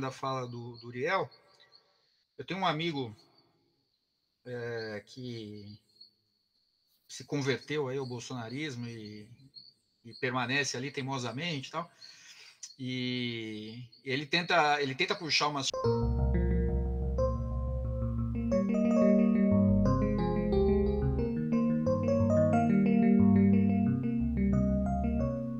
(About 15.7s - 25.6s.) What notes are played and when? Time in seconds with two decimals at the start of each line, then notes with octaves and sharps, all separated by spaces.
15.74 C5
15.84 A#2 A#4
16.02 C2
16.19 C2
16.34 F3
16.51 F3
16.69 C2
16.85 C2
17.02 C2
17.18 A#2 C5
17.36 C2
17.51 C2
17.68 C2
17.85 A#2
18.02 A#2
18.18 A#2
18.35 A#3
18.52 G3 C#5
18.69 A#3
18.74 D#5
18.85 A#3
18.91 D#5
18.96 C#5
19.02 G3
19.19 A#3
19.35 G3
19.51 G2
19.68 G1
19.85 C3 C5
20.02 G#3
20.18 F3 G#4
20.36 G#3
20.52 C#2 G4
20.68 G#3
20.86 C#2 G#4
21.02 C3
21.18 A#3 A#4
21.36 D#3
21.52 A#3 C5
21.70 D#3
21.86 G2 C5
22.03 A#3 C#5
22.20 G2
22.30 D#5
22.37 D#3
22.53 A#3 F5
22.70 G3
22.86 A#3
23.02 G3
23.19 G2
23.36 G3
23.53 A#3
23.69 A#3
23.86 C3
24.03 A#3
24.20 C#2
24.37 G3
24.53 C3 D#5
24.70 C#2
24.86 C#2 F5
25.04 A#3
25.19 C3 C#5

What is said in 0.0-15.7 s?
da fala do, do Uriel. Eu tenho um amigo é, que se converteu aí ao bolsonarismo e, e permanece ali teimosamente e tal. E ele tenta, ele tenta puxar umas